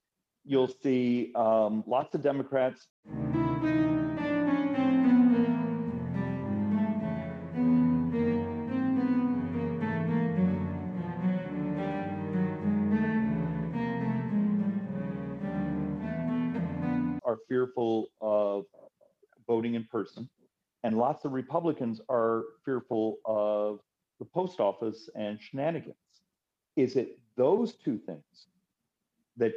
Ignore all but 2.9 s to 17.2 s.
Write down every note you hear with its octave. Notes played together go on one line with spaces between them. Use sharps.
D2 C3 D#3
E4
D2 C3 E3 D#4
A2 F3 D4
C#4
A2 F3 C4
B3
A2 E3 A#3
F2 C3 E3 G3
G3
G#2 F3
A3
F2 C#3 E3 A3
F2 C#3 E3 B3
F#2 D#3 A#3
G#2 E3 C4
B3
F#2 C#3 E3
A#3
G#2 E3 A3
A#3
F#2 D3 F3 F#3
E2 B2 F3
F#3
D#2 D3 F3
G3
G2 D#3
F#3
F#2 D#3 G#3
A3
D2 C#3 E3
E2 C3 F3 A#3
A3
A2 F3 G#3
G3
D#2 C#3 F3
D#2 D3 F3 G3
E2 B2 A3
A3
F2 D3 F3 A#3
B3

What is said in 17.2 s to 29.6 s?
are fearful of voting in person, and lots of Republicans are fearful of the post office and shenanigans. Is it those two things that